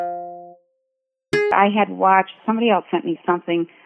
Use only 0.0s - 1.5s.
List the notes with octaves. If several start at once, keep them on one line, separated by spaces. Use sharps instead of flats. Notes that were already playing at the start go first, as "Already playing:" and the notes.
Already playing: F3
G#4